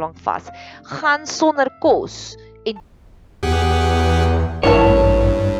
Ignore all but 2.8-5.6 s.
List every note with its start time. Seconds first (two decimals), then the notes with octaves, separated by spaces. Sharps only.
3.43 E2 G4 G#4 F#5
4.63 A1 G2 A#3 E4 C#5 A5